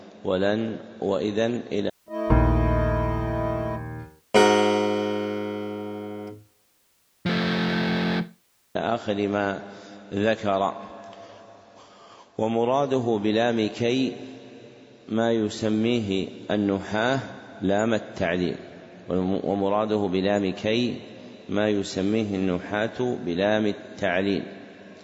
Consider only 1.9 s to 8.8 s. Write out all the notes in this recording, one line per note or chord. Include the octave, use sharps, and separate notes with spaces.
A3 E4 D#5
A#1 D#2
G#2 F#4 A#4
F3 A3